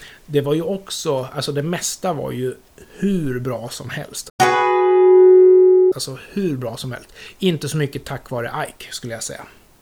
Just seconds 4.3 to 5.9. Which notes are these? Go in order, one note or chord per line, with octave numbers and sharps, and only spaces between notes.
F#4 G#4 B4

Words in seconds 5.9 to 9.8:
Alltså hur bra som helst. Inte så mycket tack vare Ike, skulle jag säga.